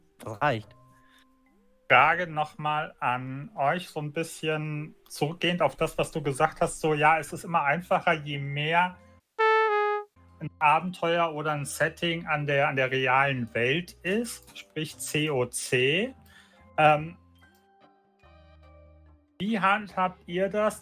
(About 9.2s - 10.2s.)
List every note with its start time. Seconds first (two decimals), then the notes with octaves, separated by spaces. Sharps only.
9.40 A4
9.69 G#4